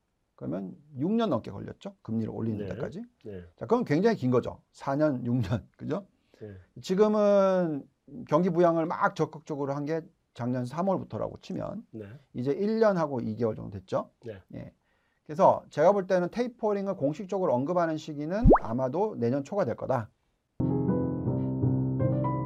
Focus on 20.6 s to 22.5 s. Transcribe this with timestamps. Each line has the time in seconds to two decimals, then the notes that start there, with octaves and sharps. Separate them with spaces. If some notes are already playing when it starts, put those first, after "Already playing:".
Already playing: F2 C3 D#3
20.69 G#4
20.88 F2 C3 D#3 B4
21.25 C2 C3 G3
21.62 C2 C3 G3
21.99 C2 C3 D#3 G3 C5
22.12 D5
22.24 B5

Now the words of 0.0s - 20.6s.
그러면 6년 넘게 걸렸죠. 금리를 올리는 네. 데까지. 네. 자, 그럼 굉장히 긴 거죠. 4년, 6년. 그죠? 네. 지금은 경기 부양을 막 적극적으로 한 게 작년 3월부터라고 치면 네. 이제 1년하고 2개월 정도 됐죠. 네. 예. 그래서 제가 볼 때는 테이퍼링을 공식적으로 언급하는 시기는 아마도 내년 초가 될 거다.